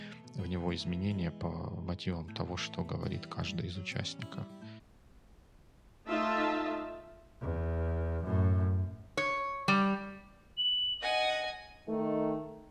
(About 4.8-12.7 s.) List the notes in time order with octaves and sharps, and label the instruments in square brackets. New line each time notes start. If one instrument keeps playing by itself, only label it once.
[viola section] A3 D#4 F4 E5 A5
[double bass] E2
F#2 A2
[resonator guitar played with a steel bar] C#5
G3
[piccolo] F#7
[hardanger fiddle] D#5 G#5 [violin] F#5 [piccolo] A#6
[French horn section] D#3 A3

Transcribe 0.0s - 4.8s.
в него изменения по мотивам того, что говорит каждый из участников.